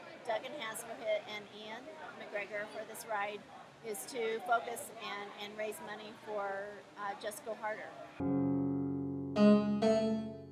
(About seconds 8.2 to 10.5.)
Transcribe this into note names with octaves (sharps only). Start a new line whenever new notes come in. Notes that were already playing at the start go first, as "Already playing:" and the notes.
Already playing: F#2 C#3 F3
G#3
A3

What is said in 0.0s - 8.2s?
Duggan Hasselhit, and Ian McGregor for this ride, is to focus and, and raise money for uh, Just Go Harder,